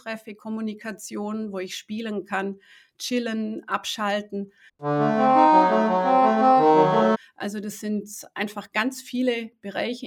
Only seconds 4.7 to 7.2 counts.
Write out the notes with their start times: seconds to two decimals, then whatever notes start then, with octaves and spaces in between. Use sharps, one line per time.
4.82 D3
4.99 A3
5.17 C4
5.35 D#4
5.53 F#3
5.69 A3
5.88 F#3
6.04 C4
6.22 A3
6.40 C4
6.57 D#3
6.75 F#3
6.92 A3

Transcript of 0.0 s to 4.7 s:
treffe, Kommunikation, wo ich spielen kann, chillen, abschalten.